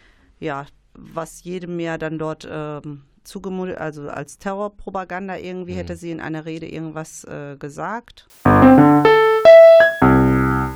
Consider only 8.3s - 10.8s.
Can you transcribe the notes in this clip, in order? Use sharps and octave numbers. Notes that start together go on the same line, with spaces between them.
G1
C4
D3
A4
E5
G#6
C2